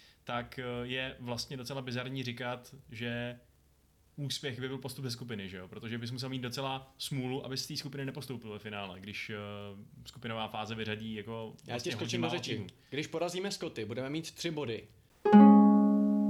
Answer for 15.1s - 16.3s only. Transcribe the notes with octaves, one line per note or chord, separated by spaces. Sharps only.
G#4
G#3
C#4